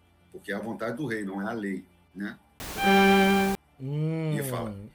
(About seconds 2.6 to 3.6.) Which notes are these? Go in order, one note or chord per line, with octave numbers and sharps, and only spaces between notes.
G3 G5